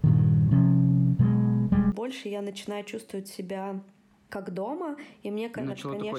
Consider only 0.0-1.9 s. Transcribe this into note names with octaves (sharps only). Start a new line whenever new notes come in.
G2 A#2 D#3
C3 F3 C#4
B2 F#3 G#3
E1 G3 G#3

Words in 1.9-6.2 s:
больше я начинаю чувствовать себя как дома. И мне, Начало конечно...